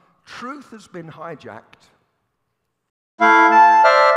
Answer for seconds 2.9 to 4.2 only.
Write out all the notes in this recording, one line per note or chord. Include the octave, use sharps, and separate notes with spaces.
A3 E4 F5
A5
C5 D5 E5 F6